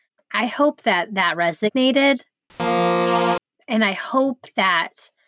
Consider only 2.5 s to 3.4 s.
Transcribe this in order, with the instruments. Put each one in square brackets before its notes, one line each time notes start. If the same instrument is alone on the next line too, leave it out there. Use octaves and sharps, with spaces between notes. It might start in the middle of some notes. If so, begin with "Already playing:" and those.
[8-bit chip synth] F3 A#3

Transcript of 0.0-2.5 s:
I hope that that resonated.